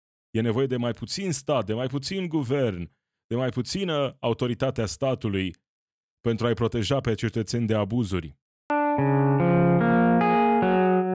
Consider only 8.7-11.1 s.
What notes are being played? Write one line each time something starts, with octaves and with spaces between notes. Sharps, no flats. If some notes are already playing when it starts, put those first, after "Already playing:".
Already playing: D4
C#3
F3
A#3
G#4
F#3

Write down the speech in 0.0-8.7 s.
E nevoie de mai puțin stat, de mai puțin guvern, de mai puțină autoritatea statului pentru a-i proteja pe cetățeni de abuzuri.